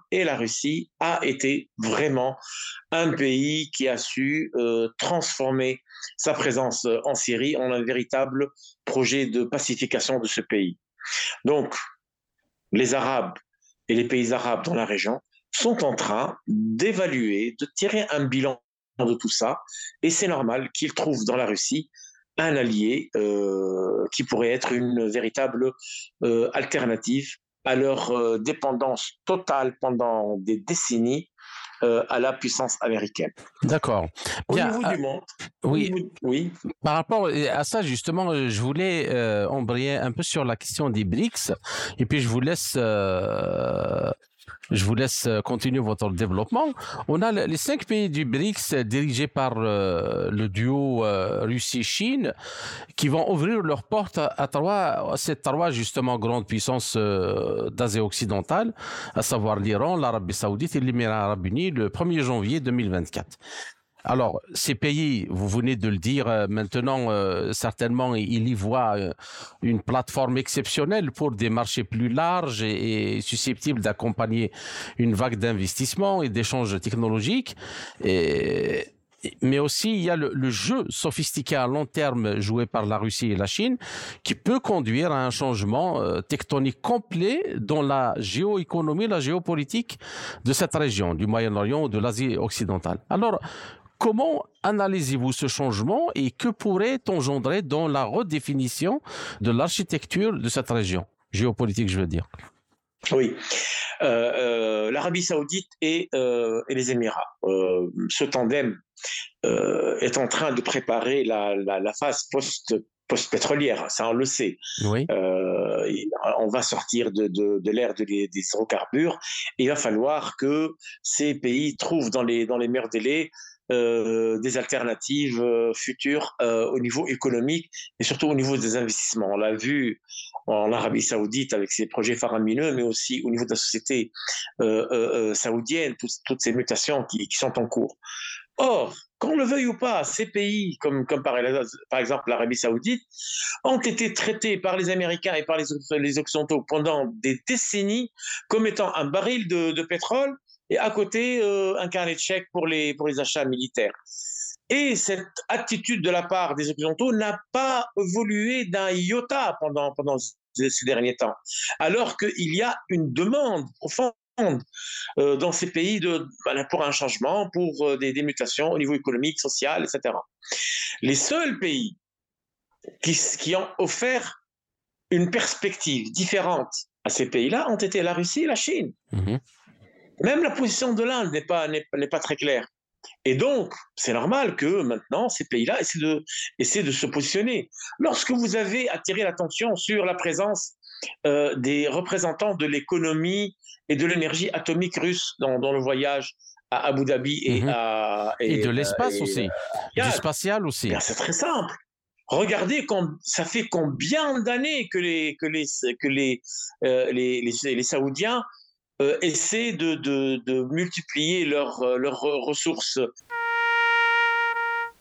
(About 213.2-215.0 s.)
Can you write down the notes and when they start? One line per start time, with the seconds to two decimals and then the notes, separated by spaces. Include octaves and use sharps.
213.32 A#4
214.54 A#4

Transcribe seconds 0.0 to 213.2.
Et la Russie a été vraiment un pays qui a su euh, transformer sa présence en Syrie en un véritable projet de pacification de ce pays. Donc, les Arabes et les pays arabes dans la région sont en train d'évaluer, de tirer un bilan de tout ça, et c'est normal qu'ils trouvent dans la Russie un allié euh, qui pourrait être une véritable euh, alternative à leur euh, dépendance totale pendant des décennies à la puissance américaine. D'accord. Au niveau du monde. Oui. oui. Par rapport à ça, justement, je voulais euh, embrayer un peu sur la question des BRICS, et puis je vous laisse je vous laisse euh, continuer votre développement. On a les cinq pays du BRICS dirigés par euh, le duo euh, Russie-Chine qui vont ouvrir leurs portes à, trois, ces trois justement grandes puissances d'Asie occidentale, à savoir l'Iran, l'Arabie saoudite et l'Émirat arabe unis le 1er janvier 2024. Alors, ces pays, vous venez de le dire euh, maintenant, euh, certainement, ils y voient euh, une plateforme exceptionnelle pour des marchés plus larges et, susceptibles d'accompagner une vague d'investissement et d'échanges technologiques. Mais aussi, il y a le, le, jeu sophistiqué à long terme joué par la Russie et la Chine qui peut conduire à un changement tectonique complet dans la géoéconomie, la géopolitique de cette région, du Moyen-Orient ou de l'Asie occidentale. Alors, Comment analysez-vous ce changement et que pourrait engendrer dans la redéfinition de l'architecture de cette région? Géopolitique, je veux dire Oui, euh, euh, l'Arabie saoudite et, euh, et, les Émirats. ce tandem est en train de préparer la, la, la phase post post-pétrolière, ça on le sait. Oui. Euh, on va sortir de, de, de l'ère des hydrocarbures et il va falloir que ces pays trouvent dans les, dans les meilleurs délais euh, des alternatives euh, futures euh, au niveau économique et surtout au niveau des investissements. On l'a vu en Arabie Saoudite avec ses projets faramineux, mais aussi au niveau de la société saoudienne, toutes, ces mutations qui, sont en cours. Or, qu'on le veuille ou pas, ces pays, comme, par, exemple l'Arabie Saoudite, ont été traités par les Américains et par les, Occidentaux pendant des décennies comme étant un baril de pétrole et à côté euh, un carnet de chèques pour les pour les achats militaires. Et cette attitude de la part des Occidentaux n'a pas évolué d'un iota pendant pendant ces derniers temps, alors qu'il y a une demande profonde euh, dans ces pays ben, pour un changement, pour euh, des, des, mutations au niveau économique, social, etc. Les seuls pays qui, qui ont offert une perspective différente à ces pays-là ont été la Russie et la Chine. Mmh. Même la position de l'Inde n'est pas, n'est, pas très claire. Et donc, c'est normal que maintenant, ces pays-là essaient de, essaient de se positionner. Lorsque vous avez attiré l'attention sur la présence euh, des représentants de l'économie et de l'énergie atomique russe dans, dans le voyage à Abu Dhabi et mhm. à... Et, de l'espace aussi, du spatial aussi. C'est très simple. Regardez, ça fait combien d'années que les que les que les, euh, les, les, les Saoudiens euh, essaient de, de, de, multiplier leurs euh, ressources